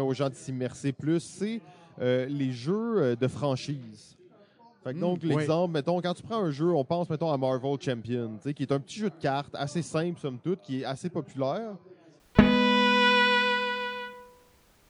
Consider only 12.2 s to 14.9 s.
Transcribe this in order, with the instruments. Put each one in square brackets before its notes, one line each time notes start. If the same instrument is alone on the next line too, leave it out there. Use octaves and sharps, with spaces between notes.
[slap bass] G#3 B3 [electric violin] B4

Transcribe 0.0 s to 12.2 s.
aux gens de s'immerser plus, c'est euh, les jeux euh, de franchise. Fait que donc, l'exemple, mettons, quand tu prends un jeu, on pense, mettons, à Marvel Champion, qui est un petit jeu de cartes assez simple, somme toute, qui est assez populaire.